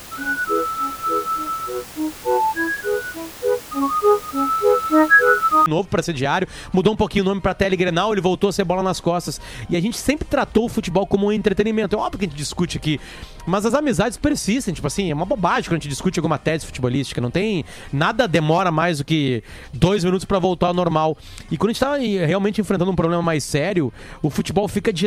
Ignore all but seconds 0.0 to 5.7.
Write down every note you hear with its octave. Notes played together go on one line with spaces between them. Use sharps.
E6
C#4 F#6
E4 G#4 B4 E6
C#4
E4 G#4 B4
D#4
F#4 B4
D#4
F#4 B4 A5
E4 G#6
G#4 B4 F#6
E4
G#4 B4
C#4 D#6
C#6
D#6
G#4 B4 D#6
C#4 E6
G#4 B4
D#4
G#6
G#4 B4 F#6
E6
D#4 D#6